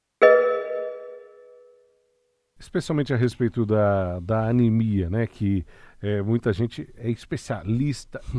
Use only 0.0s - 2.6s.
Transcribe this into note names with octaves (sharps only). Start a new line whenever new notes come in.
G#4 A#4 B4 D#5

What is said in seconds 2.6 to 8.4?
especialmente a respeito da, da anemia, né? Que é, muita gente é especialista,